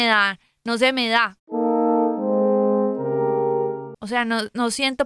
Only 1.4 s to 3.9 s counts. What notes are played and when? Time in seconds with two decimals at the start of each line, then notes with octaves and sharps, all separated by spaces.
1.51 A#3 D#4 A4
2.16 G#3 C4
2.98 C#3 A3 G4 A#4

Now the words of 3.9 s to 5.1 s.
o sea, no, no siento